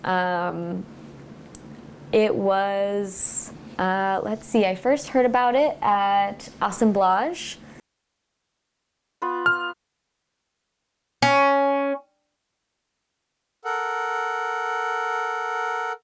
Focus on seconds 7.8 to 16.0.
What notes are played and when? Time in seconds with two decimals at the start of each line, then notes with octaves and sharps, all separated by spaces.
9.22 B3 F4 B4
9.46 F6
11.22 C#4
13.65 A4 A#4 F#5